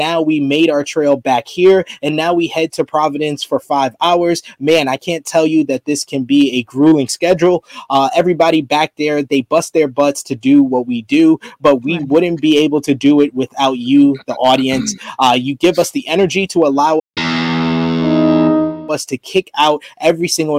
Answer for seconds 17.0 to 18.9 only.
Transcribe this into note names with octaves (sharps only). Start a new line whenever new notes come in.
E2
D#4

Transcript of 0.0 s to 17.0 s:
now we made our trail back here. And now we head to Providence for five hours. Man, I can't tell you that this can be a grueling schedule. Uh, everybody back there, they bust their butts to do what we do, but we right. wouldn't be able to do it without you, the audience. Uh, you give us the energy to allow